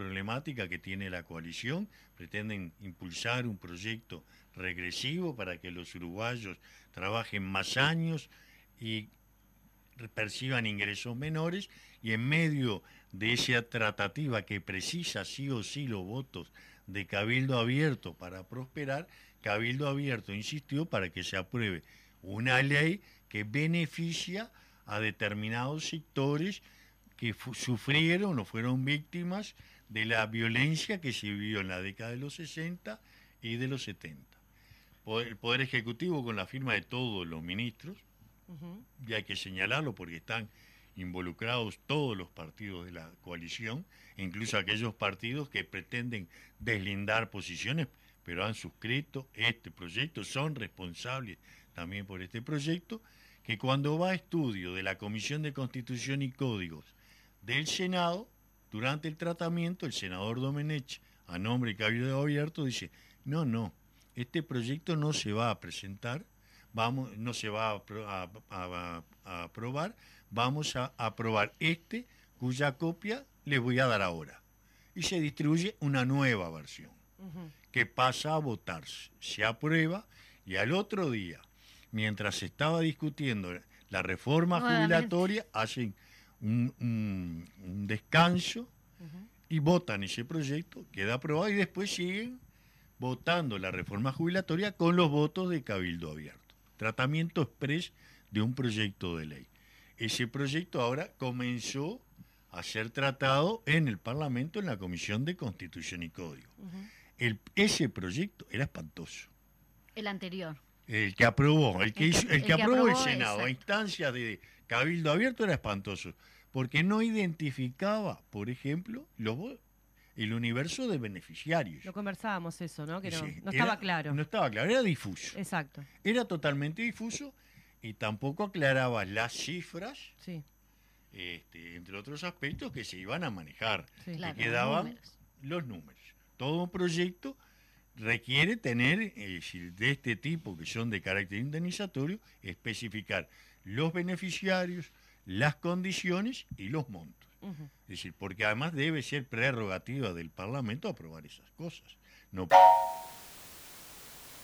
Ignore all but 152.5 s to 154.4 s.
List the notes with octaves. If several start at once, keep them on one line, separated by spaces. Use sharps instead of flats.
C#5 E5 F#5 G#5 A#5